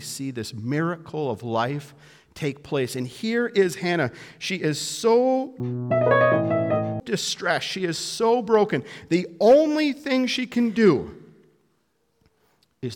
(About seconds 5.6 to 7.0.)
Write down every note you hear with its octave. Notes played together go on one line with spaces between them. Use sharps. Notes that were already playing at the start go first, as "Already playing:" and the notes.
Already playing: B2
B2 E5
D#5
B4
C#5
D#5
A2 E3 D#5
E5
A2 E3 D#5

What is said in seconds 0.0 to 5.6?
see this miracle of life take place. And here is Hannah. She is so